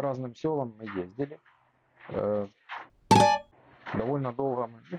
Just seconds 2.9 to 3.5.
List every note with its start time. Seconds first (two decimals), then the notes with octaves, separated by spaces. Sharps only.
3.11 A5
3.15 G#5
3.20 D5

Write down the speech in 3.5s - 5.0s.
довольно долго мы, ну